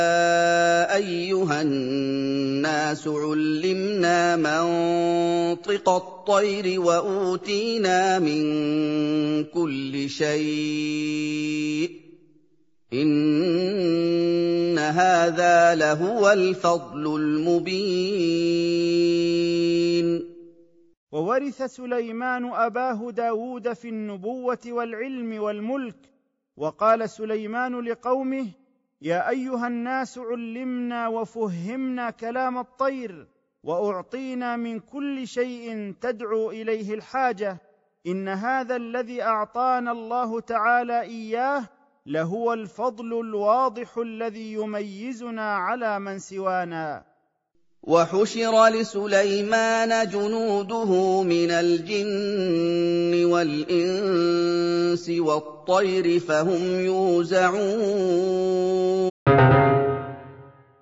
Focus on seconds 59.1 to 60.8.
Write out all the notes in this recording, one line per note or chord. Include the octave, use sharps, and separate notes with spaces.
C#3
C3
C#3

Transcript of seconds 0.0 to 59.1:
أيها الناس علمنا منطق الطير وأوتينا من كل شيء. إِنَّ هَٰذَا لَهُوَ الْفَضْلُ الْمُبِينُ وورث سليمان أباه داود في النبوة والعلم والملك وقال سليمان لقومه يا أيها الناس علمنا وفهمنا كلام الطير وأعطينا من كل شيء تدعو إليه الحاجة إن هذا الذي أعطانا الله تعالى إياه لهو الفضل الواضح الذي يميزنا على من سوانا. وحشر لسليمان جنوده من الجن والإنس والطير فهم يوزعون.